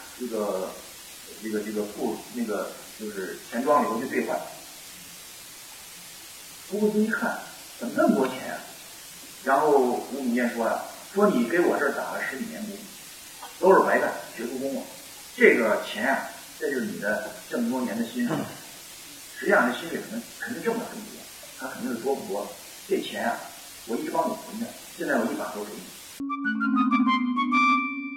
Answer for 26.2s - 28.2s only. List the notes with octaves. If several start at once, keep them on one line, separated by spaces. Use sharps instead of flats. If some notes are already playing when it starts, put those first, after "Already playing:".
Already playing: C#4
D6
A3 F#6
C#4
F6
C4
B3 D#6
D6
C6
D4 C#6
C4 D6
C#4